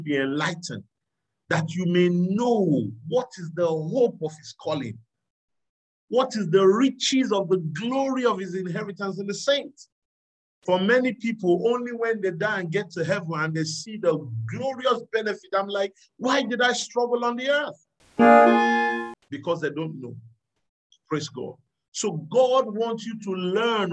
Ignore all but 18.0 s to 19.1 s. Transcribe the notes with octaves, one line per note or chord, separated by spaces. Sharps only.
A#3 D4 F4 G#4
F4 G#5